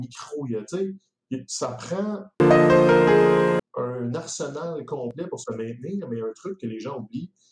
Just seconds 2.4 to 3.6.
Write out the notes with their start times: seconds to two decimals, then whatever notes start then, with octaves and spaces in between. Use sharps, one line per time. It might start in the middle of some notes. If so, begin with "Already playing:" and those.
Already playing: D3 F3 A#3
2.51 D#5
2.70 C5
2.89 A#4
3.07 G#4